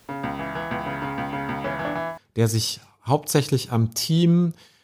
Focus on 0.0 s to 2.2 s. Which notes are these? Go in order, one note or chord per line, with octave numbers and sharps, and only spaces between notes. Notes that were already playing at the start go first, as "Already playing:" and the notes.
C#3
C#2
E3
E3
C#2
C#3
C#3
C#2
C#3
C#2
E3 C#4
E3
D4
E3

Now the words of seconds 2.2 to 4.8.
der sich hauptsächlich am Team,